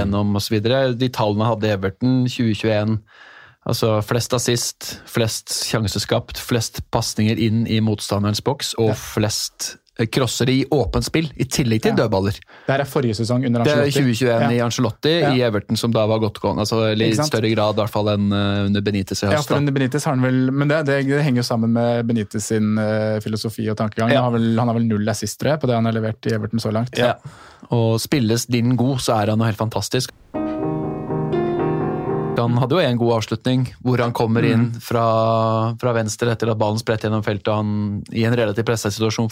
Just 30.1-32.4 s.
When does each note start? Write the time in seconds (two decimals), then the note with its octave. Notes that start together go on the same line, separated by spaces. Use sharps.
30.34 D2 D#4
30.58 C3 D#3
30.83 D2
31.07 C3 D#3
31.32 D2 F4
31.57 C3 D#3
31.80 D2
32.05 C3 D#3